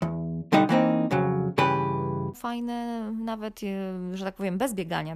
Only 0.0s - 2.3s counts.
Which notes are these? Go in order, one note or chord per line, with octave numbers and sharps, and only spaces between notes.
E2
B1 D3 G3 D#4 D#5 F#5
E3 A#3 C4 D#4
F2 C#3 F#3
G2 C#3 E3 G4 B4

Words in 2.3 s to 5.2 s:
fajne nawet, że tak powiem, bez biegania,